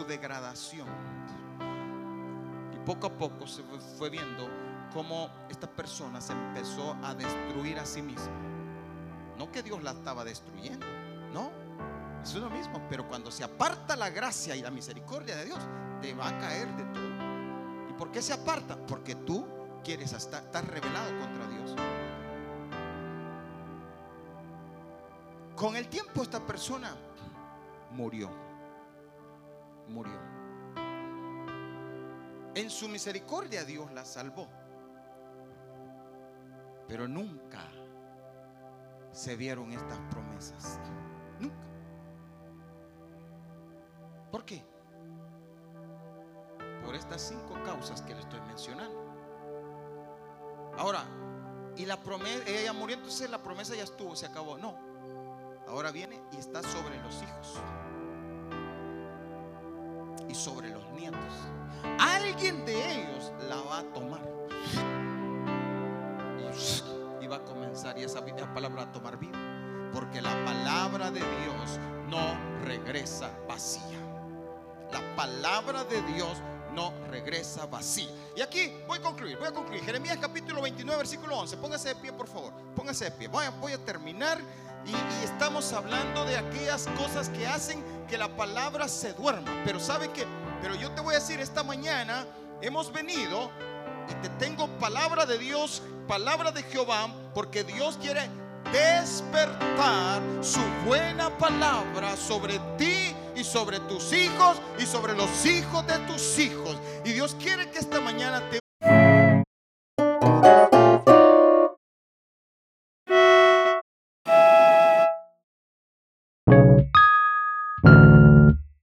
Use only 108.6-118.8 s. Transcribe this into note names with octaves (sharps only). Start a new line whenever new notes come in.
A2 C#3 F3 E5
D4
B2 D#3
G3 G#3 F#4 C#5 D#5 F#5
A#2 A3 C#4 F4 G4
D#4 F4 F#4 C#5 D5
F#4 E5
E5 G#5
B1 C#3 C#5
D#6 G#6
A1 D2 F6